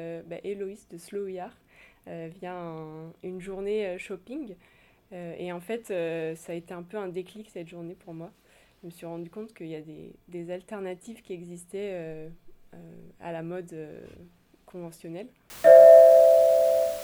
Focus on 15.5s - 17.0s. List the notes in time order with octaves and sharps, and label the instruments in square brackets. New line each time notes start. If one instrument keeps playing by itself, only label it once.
[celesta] C5 D5 E5